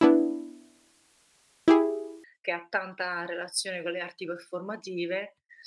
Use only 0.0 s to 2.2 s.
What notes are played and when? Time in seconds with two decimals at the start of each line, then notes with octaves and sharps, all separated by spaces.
0.01 B3 D4 E4
1.68 E4 G4 G#4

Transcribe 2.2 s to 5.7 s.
che ha tanta relazione con le arti performative,